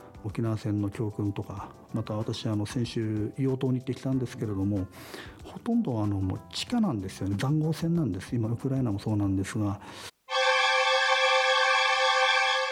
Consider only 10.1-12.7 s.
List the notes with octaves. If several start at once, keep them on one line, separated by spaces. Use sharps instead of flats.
C5 G5 A5 C#6 D6 G#6